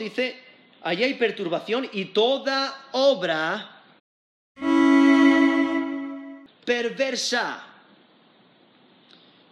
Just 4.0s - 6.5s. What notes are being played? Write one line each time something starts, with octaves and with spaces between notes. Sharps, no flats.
C#4 E4